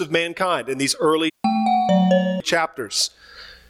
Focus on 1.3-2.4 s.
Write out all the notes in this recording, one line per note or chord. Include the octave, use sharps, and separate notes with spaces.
A3 G5
F#5
F#3 D5
C#5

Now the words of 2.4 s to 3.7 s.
chapters.